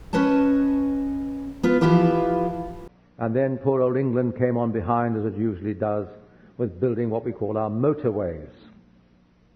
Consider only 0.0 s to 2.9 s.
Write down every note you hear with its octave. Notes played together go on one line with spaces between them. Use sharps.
C#4 B4 C#5 D#5 A5
B3 F4 B4
E3 F3 E4 F4 G4 B4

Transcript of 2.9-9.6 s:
and then poor old England came on behind, as it usually does, with building what we call our motorways.